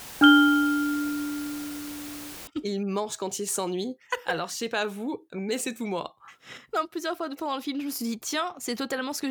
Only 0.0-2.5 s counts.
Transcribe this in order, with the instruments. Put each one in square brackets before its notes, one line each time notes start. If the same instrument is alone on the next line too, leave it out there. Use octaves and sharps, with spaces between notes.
[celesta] D4 F6 G7